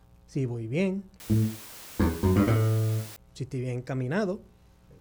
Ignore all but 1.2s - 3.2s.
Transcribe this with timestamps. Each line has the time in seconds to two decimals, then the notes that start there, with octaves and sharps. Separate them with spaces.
1.30 A2
1.99 E2
2.23 F#2
2.36 G2
2.47 A2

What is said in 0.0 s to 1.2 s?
si voy bien,